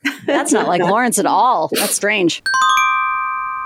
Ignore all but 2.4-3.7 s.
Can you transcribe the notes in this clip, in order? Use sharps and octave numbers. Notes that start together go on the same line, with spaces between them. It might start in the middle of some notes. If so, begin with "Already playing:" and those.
G6
C6
D#6
D6
D7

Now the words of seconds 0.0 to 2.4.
that's not like Lawrence at all. That's strange.